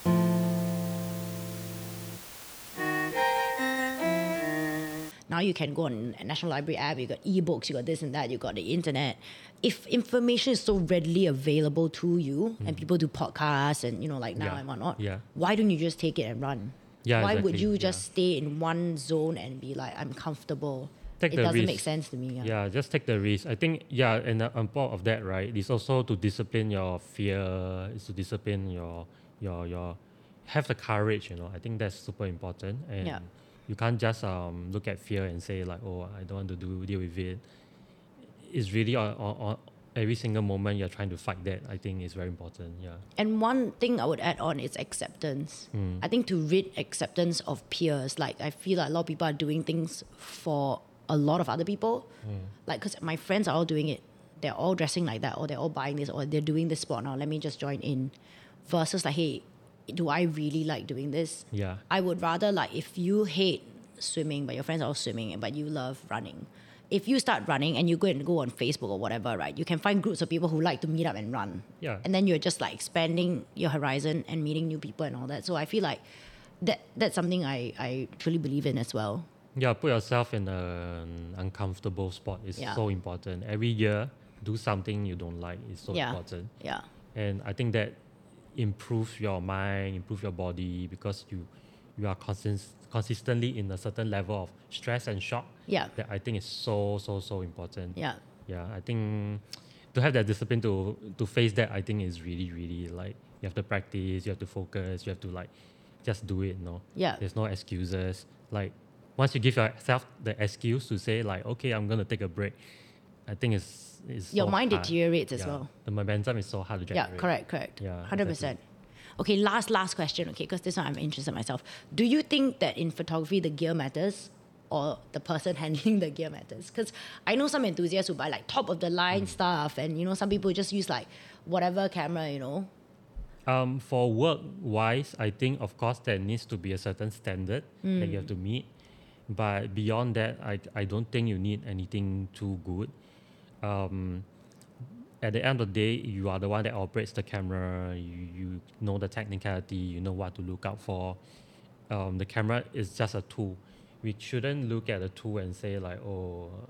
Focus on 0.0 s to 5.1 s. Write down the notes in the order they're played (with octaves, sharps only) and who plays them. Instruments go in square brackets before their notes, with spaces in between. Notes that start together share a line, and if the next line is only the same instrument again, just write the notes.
[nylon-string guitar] A2 F3
[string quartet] D#3 F#4
A#4 C5 G5 G#5 A#5
C4 A#6
F3 E4
D#3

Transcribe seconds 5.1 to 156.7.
Now you can go on a National Library app, you got ebooks, you got this and that, you got the internet. If information is so readily available to you and people do podcasts and you know like now Mm. Yeah. and whatnot, Yeah. why don't you just take it and run? Yeah, Why would exactly. you Yeah. just stay in one zone and be like, I'm comfortable? Take it doesn't risk. make sense to me. Yeah. Yeah, just take the risk. I think yeah, and uh, on top of that, right, it's also to discipline your fear. It's to discipline your your your have the courage. You know, I think that's super important. And Yeah. you can't just um look at fear and say like, oh, I don't want to do deal with it. It's really on, on every single moment you're trying to fight that. I think is very important. Yeah. And one thing I would add on is acceptance. Hmm. I think to read acceptance of peers, like I feel like a lot of people are doing things for a lot of other people. Hmm. Like, because my friends are all doing it. They're all dressing like that, or they're all buying this, or they're doing this sport now. Let me just join in. Versus, like, hey, do I really like doing this? Yeah. I would rather like if you hate swimming, but your friends are all swimming, but you love running. If you start running and you go and go on Facebook or whatever, right? You can find groups of people who like to meet up and run. Yeah. And then you're just like expanding your horizon and meeting new people and all that. So I feel like that that's something I, I truly believe in as well. Yeah, put yourself in an uncomfortable spot is Yeah. so important. Every year, do something you don't like is so yeah. important. Yeah. and I think that improves your mind, improve your body because you you are consist- consistently in a certain level of stress and shock. Yeah. That I think is so so so important. Yeah. Yeah, I think to have that discipline to to face that, I think is really really like you have to practice, you have to focus, you have to like just do it. No. Yeah. There's no excuses. Like once you give yourself the excuse to say like, okay, I'm gonna take a break, I think it's it's Your so mind hard. deteriorates as Yeah. well. The momentum is so hard to generate. Yeah, correct, correct. Yeah, hundred percent. Okay, last last question. Okay, because this one I'm interested myself. Do you think that in photography the gear matters, or the person handling the gear matters? Because I know some enthusiasts who buy like top of the line Mm. stuff, and you know some people just use like whatever camera, you know. Um, for work wise, I think of course there needs to be a certain standard that you have to meet. But beyond that, I, I don't think you need anything too good. Um, at the end of the day, you are the one that operates the camera. You, you know the technicality. You know what to look out for. Um, the camera is just a tool. We shouldn't look at the tool and say like, oh,